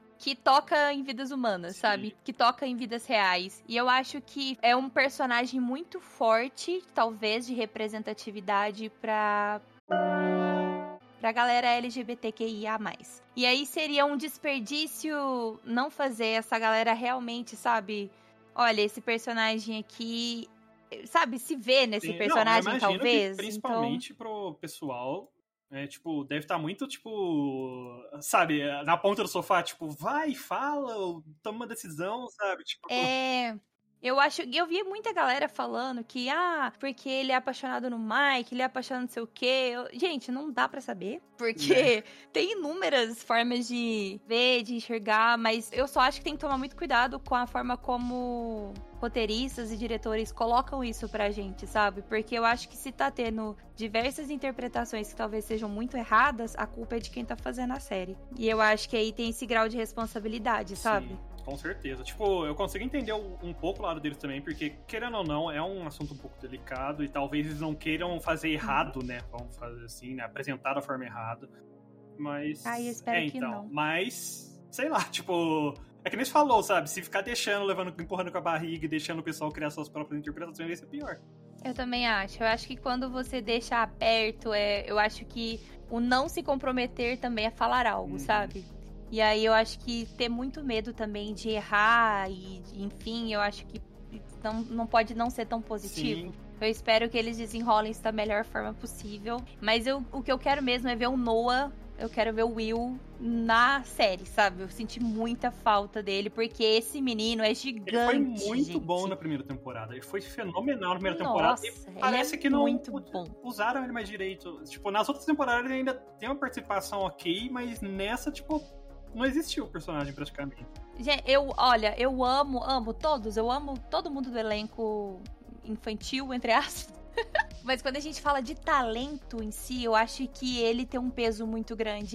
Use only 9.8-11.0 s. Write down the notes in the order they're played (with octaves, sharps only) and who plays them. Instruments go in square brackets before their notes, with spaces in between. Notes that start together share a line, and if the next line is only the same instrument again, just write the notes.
[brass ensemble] F#3 D4 [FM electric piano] D#5 F5 F#6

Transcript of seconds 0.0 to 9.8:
que toca em vidas humanas, Sim. sabe? Que toca em vidas reais. E eu acho que é um personagem muito forte, talvez, de representatividade pra,